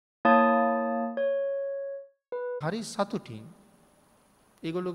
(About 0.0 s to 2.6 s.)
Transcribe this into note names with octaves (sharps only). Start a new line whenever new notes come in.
A#3 E4 C#5 A5 D#6 A6
C#5
B4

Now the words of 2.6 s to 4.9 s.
හරි සතුටින්. ඒගොල්ලු